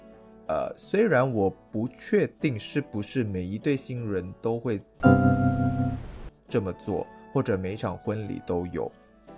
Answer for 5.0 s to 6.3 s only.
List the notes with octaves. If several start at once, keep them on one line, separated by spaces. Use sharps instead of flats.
G2 C3 B3 C4 F5 F6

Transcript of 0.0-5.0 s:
呃，虽然我不确定是不是每一对新人都会